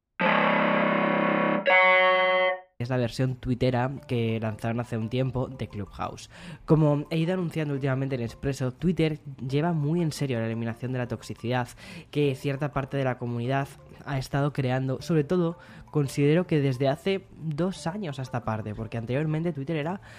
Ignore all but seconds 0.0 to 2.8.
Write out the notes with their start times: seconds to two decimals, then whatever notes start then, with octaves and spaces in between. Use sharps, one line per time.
0.21 F3 G#3
1.67 C#5 F#5